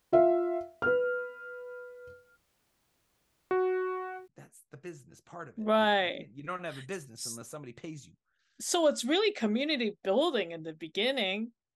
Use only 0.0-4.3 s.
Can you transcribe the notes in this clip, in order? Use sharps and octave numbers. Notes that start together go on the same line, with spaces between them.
F4 E5 F5
B4 F6
F#4